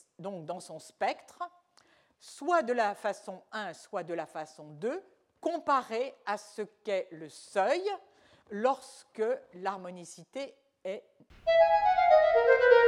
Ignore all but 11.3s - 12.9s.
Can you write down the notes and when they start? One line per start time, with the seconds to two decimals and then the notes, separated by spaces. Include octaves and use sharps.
11.47 E5
11.60 G#5
11.72 G#5
11.84 F#5
11.96 F5
12.09 D#5
12.22 E5
12.34 A#4
12.47 C5
12.60 B4
12.70 A#4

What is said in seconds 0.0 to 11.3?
donc dans son spectre, soit de la façon 1, soit de la façon 2, comparé à ce qu'est le seuil lorsque l'harmonicité est